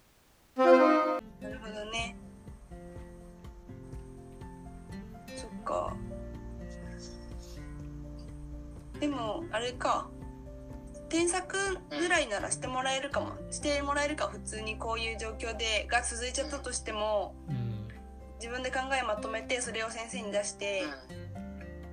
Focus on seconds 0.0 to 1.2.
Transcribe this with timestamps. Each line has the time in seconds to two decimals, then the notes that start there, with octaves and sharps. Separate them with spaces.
0.58 C4
0.65 F4
0.72 C5
0.79 D#4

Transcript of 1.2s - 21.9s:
なるほどね。そっかでもあれか。添削ぐらいならしてもらえるかも、してもらえるか普通にこういう状況でが続いちゃったとしてもうん。自分で考えまとめてそれを先生に出してう